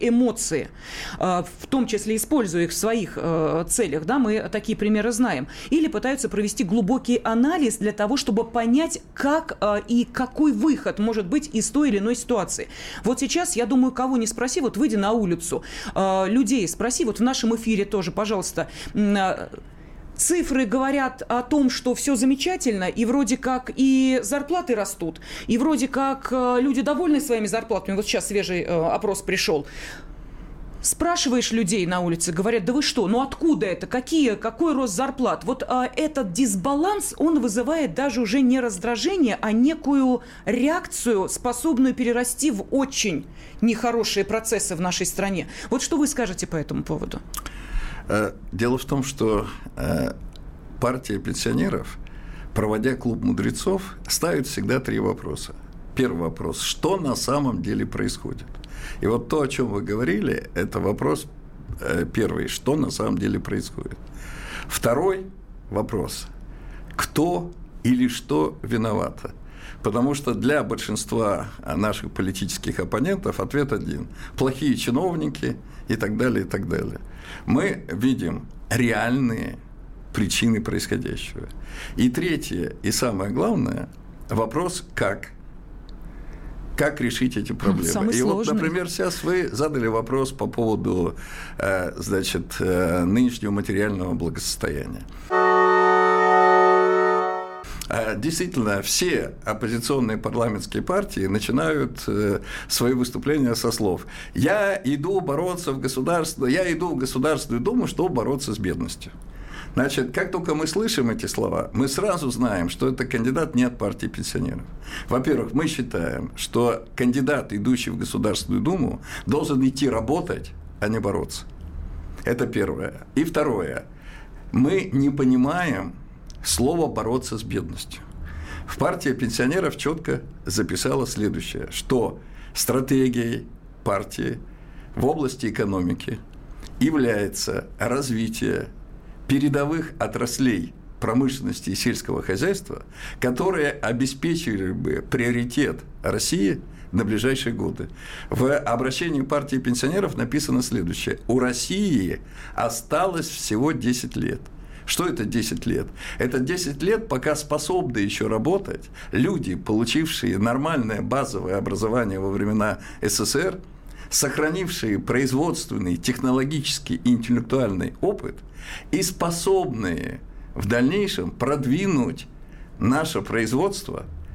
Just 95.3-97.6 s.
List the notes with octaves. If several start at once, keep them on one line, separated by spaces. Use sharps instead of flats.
F#3 F#4 A4 D#5